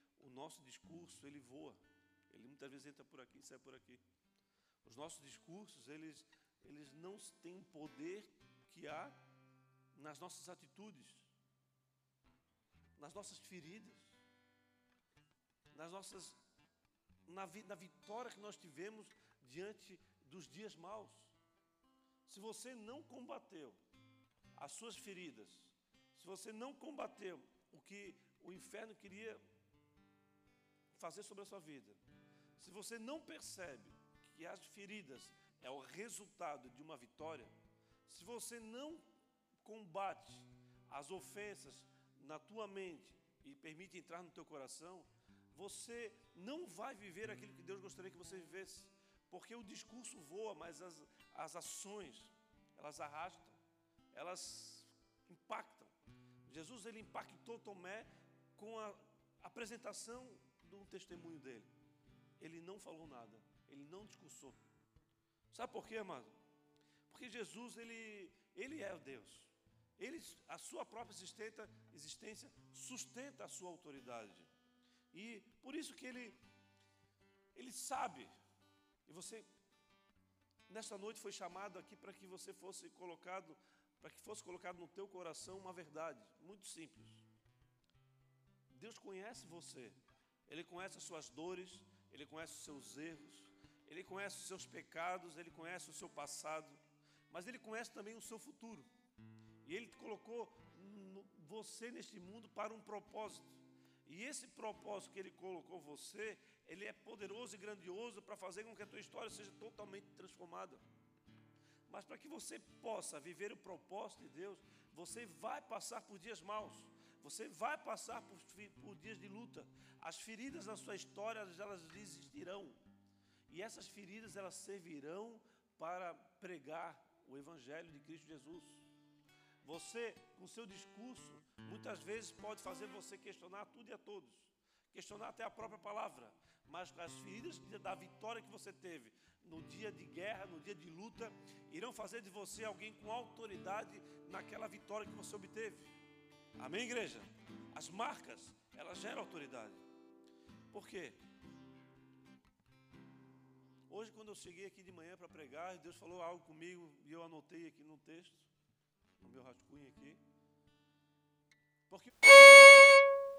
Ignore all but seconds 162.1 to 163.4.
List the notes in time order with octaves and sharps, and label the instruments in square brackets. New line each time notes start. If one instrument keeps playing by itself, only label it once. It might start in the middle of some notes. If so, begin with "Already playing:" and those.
[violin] C#5 C#7